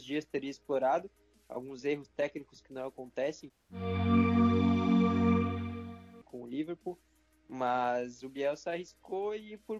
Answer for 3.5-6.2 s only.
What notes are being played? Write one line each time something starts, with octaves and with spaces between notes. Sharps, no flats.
F#2 A#3 D6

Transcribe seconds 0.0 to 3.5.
dias teria explorado. Alguns erros técnicos que não acontecem